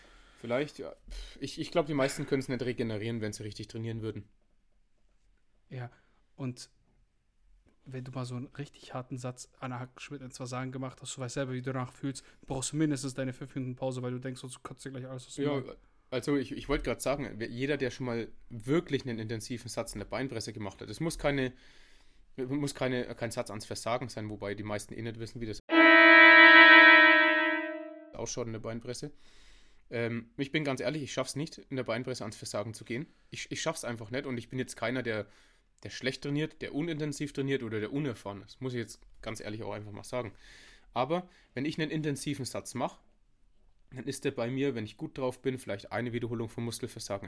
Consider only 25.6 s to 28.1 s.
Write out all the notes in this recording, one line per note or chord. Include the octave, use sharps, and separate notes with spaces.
D#4 E4